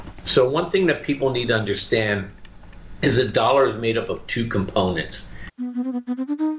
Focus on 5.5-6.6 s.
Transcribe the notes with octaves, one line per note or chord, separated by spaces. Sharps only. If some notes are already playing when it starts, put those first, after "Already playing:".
B3
B3
C4
B3
B3
C4
D4
D#4